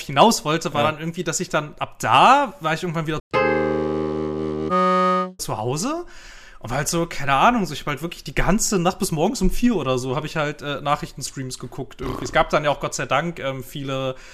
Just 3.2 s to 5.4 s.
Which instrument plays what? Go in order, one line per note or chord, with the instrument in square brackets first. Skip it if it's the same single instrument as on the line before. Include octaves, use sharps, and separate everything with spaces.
[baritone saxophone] D#2 [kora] G#4 A4 C5
[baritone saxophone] F#3 [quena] D#6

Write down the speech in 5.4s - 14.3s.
zu Hause und halt so, keine Ahnung, so ich habe halt wirklich die ganze Nacht bis morgens um vier oder so, habe ich halt äh, Nachrichtenstreams geguckt. Irgendwie. Es gab dann ja auch Gott sei Dank ähm, viele